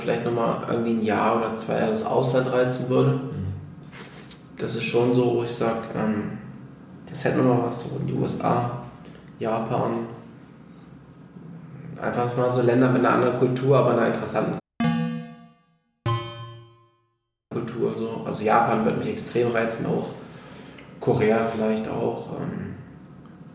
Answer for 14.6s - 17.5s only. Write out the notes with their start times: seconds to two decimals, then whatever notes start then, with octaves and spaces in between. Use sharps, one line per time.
14.80 E3 A#3
16.06 A#2 C6